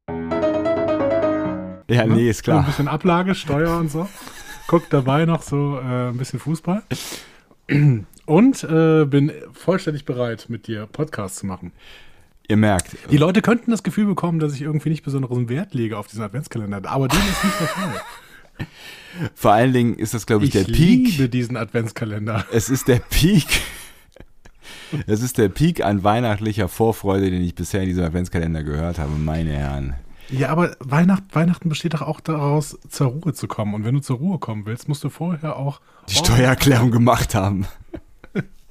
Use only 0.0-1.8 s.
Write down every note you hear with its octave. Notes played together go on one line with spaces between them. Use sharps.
E2
F#1 E4 E5
D#4 D#5
F#1 D#4 D#5
E4 E5
G#1 E4 E5
D#4 D#5
G#1 C#4 C#5
E4 E5
G#1 D#4 D#5
F#2